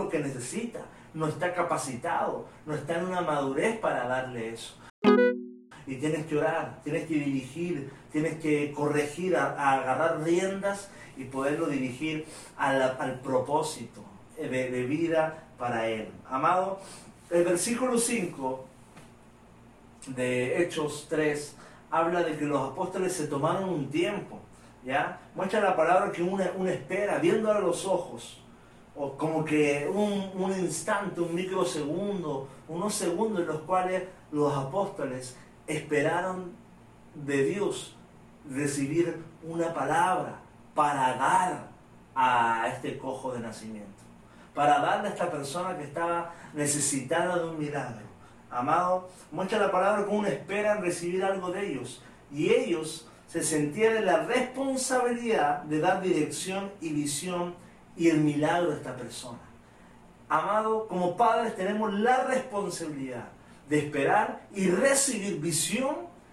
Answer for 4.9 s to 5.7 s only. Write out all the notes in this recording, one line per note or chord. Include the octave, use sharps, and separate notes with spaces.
G#3 B3 F#4 G#4
B4